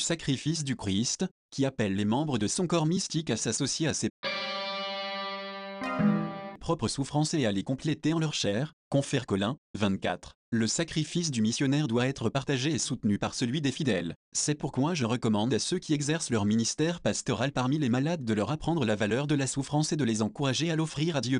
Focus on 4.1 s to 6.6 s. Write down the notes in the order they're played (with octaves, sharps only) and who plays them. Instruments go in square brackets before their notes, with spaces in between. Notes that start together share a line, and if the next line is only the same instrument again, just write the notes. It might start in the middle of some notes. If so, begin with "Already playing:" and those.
[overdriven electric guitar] G3 D5 [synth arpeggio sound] C#5
[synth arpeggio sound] C4 D#5 F5
E3 G#3